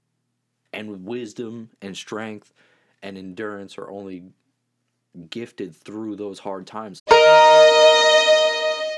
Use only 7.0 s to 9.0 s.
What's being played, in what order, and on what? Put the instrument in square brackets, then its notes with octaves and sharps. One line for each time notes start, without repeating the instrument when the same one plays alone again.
[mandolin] A#4 [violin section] D#5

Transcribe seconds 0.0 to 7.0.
And wisdom and strength and endurance are only gifted through those hard times.